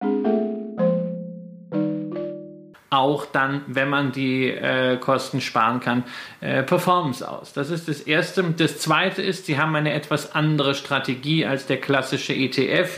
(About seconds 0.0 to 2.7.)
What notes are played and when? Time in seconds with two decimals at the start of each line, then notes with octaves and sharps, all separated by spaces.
0.01 G#3 C4 D4 G#4
0.24 A3 A#3 F4 G#4 A4 E5
0.78 F3 G#3 A#3 C5 C6
1.72 D#3 G3 D#4 D5
2.12 F4 D5